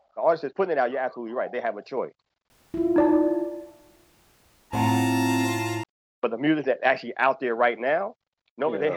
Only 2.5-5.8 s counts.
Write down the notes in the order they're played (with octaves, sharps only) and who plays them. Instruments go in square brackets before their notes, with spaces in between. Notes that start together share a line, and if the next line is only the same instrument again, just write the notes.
[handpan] E4 F4
[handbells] D#4 D5 A5
[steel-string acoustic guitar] A2 F#5 [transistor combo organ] C4 [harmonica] F4 A5 [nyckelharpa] A#5